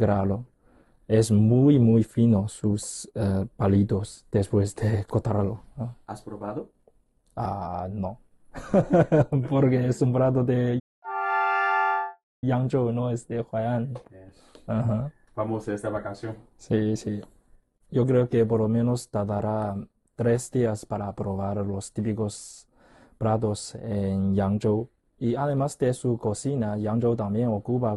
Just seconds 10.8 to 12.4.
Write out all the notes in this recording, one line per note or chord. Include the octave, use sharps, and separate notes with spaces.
G4 F5 A5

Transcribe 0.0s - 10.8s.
claro. Es muy, muy fino sus eh, palitos después de cortarlo. ¿Has probado? Ah, no. Porque es un plato de